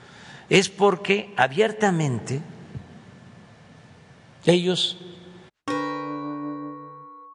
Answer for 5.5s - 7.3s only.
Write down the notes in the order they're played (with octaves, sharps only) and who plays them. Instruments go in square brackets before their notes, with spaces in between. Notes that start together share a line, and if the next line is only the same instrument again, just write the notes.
[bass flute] D3 [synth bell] D4 [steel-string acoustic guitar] A#4 B4 [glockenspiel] C#6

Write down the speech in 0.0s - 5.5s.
es porque abiertamente ellos